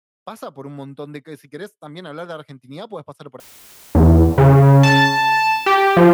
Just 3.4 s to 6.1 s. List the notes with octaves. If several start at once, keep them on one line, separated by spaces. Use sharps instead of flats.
E2
C#3
A5
G4
F3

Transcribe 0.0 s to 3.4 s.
pasa por un montón de que si querés también hablar de argentinidad, puedes pasar por